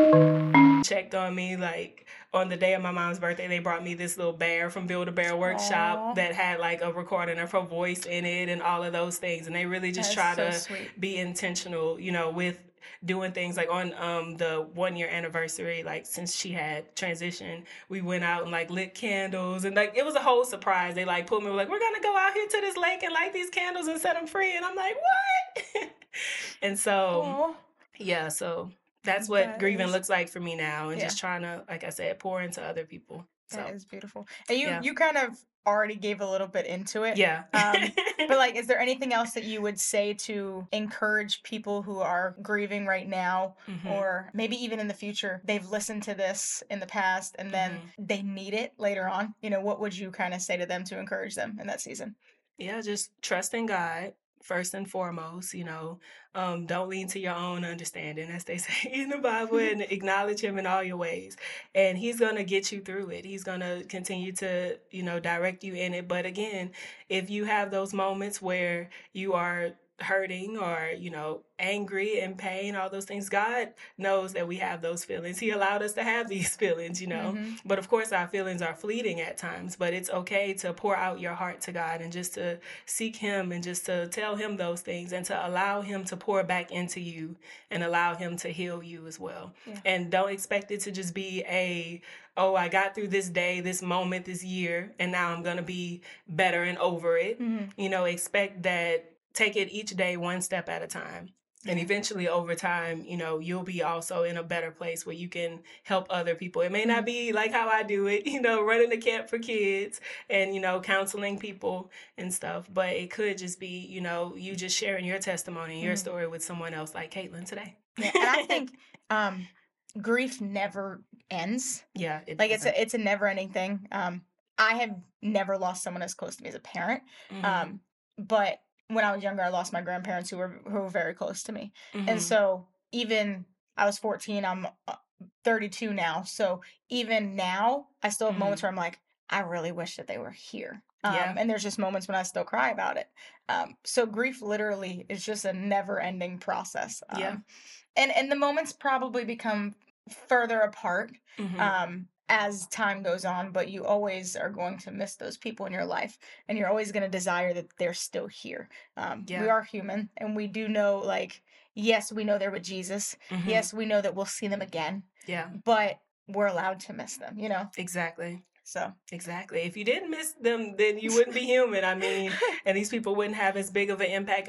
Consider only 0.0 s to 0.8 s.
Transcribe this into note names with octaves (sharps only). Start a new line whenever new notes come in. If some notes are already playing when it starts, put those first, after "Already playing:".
Already playing: D#4 D#5
D#3
C#4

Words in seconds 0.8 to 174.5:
checked on me like on the day of my mom's birthday, they brought me this little bear from Build a Bear Workshop Aww. that had like a recording of her voice in it and all of those things. And they really just That's try so to sweet. be intentional, you know, with doing things like on um the one year anniversary like since she had transitioned we went out and like lit candles and like it was a whole surprise they like pulled me like we're gonna go out here to this lake and light these candles and set them free and i'm like what and so Aww. yeah so that's what that grieving is, looks like for me now and yeah. just trying to like i said pour into other people so. that is beautiful and you yeah. you kind of already gave a little bit into it yeah um, but like is there anything else that you would say to encourage people who are grieving right now mm-hmm. or maybe even in the future they've listened to this in the past and then mm-hmm. they need it later on you know what would you kind of say to them to encourage them in that season yeah just trust in god first and foremost, you know, um, don't lean to your own understanding, as they say in the Bible, and acknowledge him in all your ways. And he's going to get you through it. He's going to continue to, you know, direct you in it. But again, if you have those moments where you are hurting or, you know, angry and pain, all those things. God knows that we have those feelings. He allowed us to have these feelings, you know. Mm-hmm. But of course, our feelings are fleeting at times, but it's okay to pour out your heart to God and just to seek Him and just to tell Him those things and to allow Him to pour back into you and allow Him to heal you as well. Yeah. And don't expect it to just be a, oh, I got through this day, this moment, this year, and now I'm going to be better and over it. Mm-hmm. You know, expect that take it each day one step at a time. And eventually over time you know you'll be also in a better place where you can help other people. It may not be like how i do it you know running the camp for kids and you know counseling people and stuff but it could just be you know you just sharing your testimony your mm-hmm. story with someone else like caitlin today. Yeah, and i think um, grief never ends. Yeah it like it's a it's a never ending thing. Um, i have never lost someone as close to me as a parent. Mm-hmm. um, but when I was younger, I lost my grandparents who were who were very close to me, mm-hmm. and so even I was 14, I'm uh, 32 now. So even now, I still have mm-hmm. moments where I'm like, I really wish that they were here. Um, yeah. And there's just moments when I still cry about it. Um, so grief literally is just a never ending process. Um, yeah. And, and the moments probably become further apart. Mm-hmm. Um, as time goes on, but you always are going to miss those people in your life, and you're always going to desire that they're still here. Um, yeah. We are human, and we do know, like, yes, we know they're with Jesus. Mm-hmm. Yes, we know that we'll see them again. Yeah, but we're allowed to miss them. You know, exactly. So exactly, if you didn't miss them, then you wouldn't be human. I mean, and these people wouldn't have as big of an impact